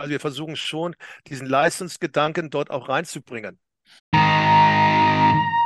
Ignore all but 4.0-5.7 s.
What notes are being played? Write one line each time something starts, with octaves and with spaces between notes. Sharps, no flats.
G#2 D#3 A#5